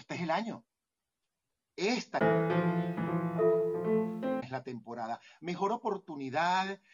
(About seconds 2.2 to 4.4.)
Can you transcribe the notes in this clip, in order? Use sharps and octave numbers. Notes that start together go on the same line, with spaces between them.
E3 E4 A4 C5 E5 G#5
F3
E3
F3
F4 A4 E5 A5
F3
A3
C4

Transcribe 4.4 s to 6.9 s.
es la temporada. Mejor oportunidad,